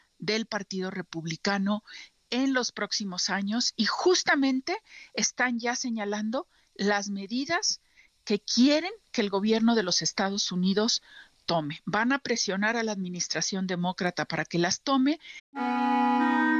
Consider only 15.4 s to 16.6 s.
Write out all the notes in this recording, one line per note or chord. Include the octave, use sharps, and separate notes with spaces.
B3 C#4
D#4